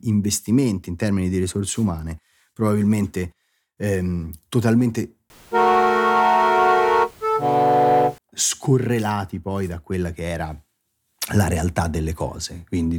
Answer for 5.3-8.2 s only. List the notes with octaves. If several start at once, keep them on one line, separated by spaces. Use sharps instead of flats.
A3 F#4 A#4
A4
B2 D3